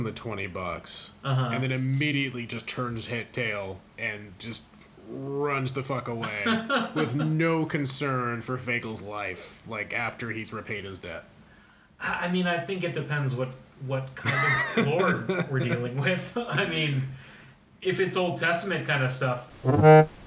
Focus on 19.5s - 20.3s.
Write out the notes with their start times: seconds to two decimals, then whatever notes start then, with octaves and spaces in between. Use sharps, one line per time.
19.66 C3
19.71 D3
19.76 G#2
19.81 D#3